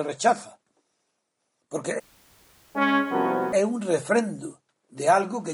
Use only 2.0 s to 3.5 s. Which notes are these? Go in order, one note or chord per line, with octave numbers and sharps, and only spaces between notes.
G#3 C#4
C2 F3 B3 F#4 A#4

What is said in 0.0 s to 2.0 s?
rechaza porque